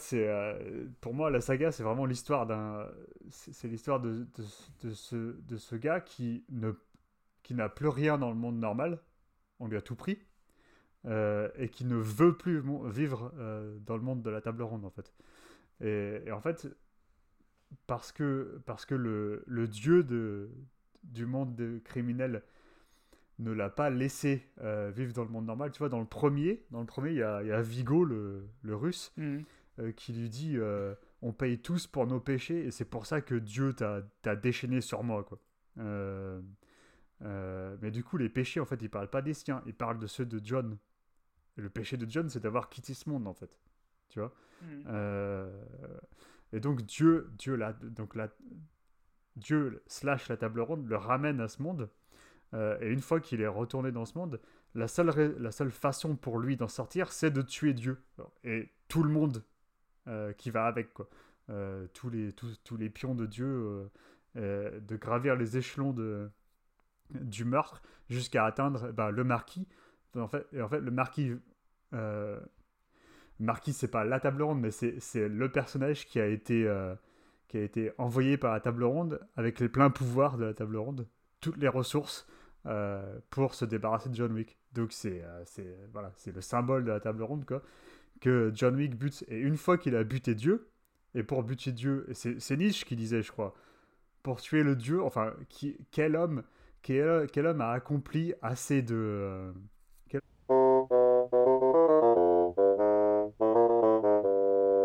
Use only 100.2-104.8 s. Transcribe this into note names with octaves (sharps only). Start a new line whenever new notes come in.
C3
B2
B2
C3
C3
E3
D#3
A#2
F2
G2
G#2
A2
A#2
A#2
A2
G#2
G2